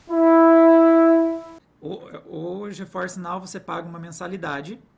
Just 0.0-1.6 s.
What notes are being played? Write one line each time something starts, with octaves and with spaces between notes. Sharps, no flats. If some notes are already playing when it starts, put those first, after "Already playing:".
E4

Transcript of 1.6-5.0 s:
O, o GeForce Now você paga uma mensalidade,